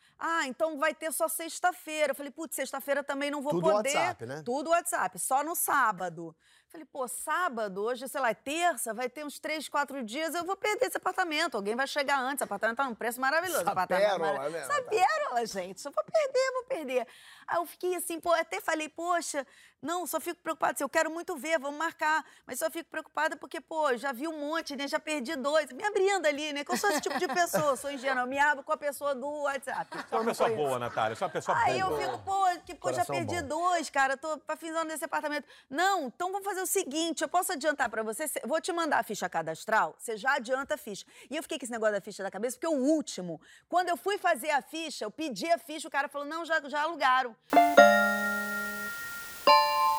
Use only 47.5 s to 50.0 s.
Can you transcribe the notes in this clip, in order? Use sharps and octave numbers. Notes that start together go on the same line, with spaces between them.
D4 F5
G#3 D5 F5 F6 A#6
D5 A5 C6